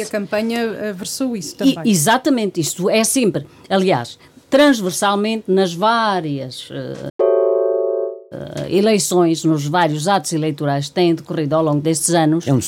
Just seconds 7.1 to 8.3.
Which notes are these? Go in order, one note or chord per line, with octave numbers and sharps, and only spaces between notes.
F#4 G4 A4 C5 C#5 E5